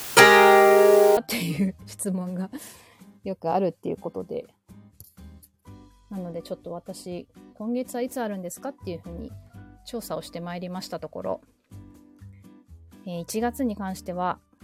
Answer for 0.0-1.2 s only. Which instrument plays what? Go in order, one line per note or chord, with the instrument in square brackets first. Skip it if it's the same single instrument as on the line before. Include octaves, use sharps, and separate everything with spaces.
[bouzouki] G#3 G4 G#4 A#4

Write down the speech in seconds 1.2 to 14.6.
っていう質問がよくあるっていうことで。なのでちょっと私、今月はいつあるんですか？っていうふうに調査をしてまいりましたところ、え、1月に関しては